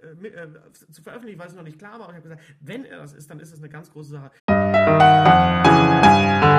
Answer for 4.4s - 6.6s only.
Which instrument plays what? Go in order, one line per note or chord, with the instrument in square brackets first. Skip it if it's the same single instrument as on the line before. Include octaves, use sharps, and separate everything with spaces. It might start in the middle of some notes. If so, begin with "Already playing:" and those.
[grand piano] G2 D#5
E5
D#3
F#5
F2 F#5
C#3 E3 G#5
G2 G#5
D3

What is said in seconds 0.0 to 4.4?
äh, äh, zu veröffentlichen, weil es noch nicht klar war. Und ich habe gesagt, wenn er das ist, dann ist das eine ganz große Sache.